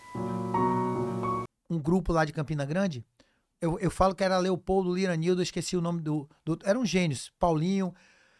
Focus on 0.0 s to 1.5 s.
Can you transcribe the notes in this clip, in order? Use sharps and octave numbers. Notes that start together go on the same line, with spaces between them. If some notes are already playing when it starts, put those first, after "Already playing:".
Already playing: B5
A#2 F#3
B2 F#3 A#5 C#6
A#2 F#3
C#6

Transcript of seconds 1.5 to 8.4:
um grupo lá de Campina Grande, eu, eu falo que era Leopoldo Liranildo, eu esqueci o nome do, do. Eram gênios, Paulinho.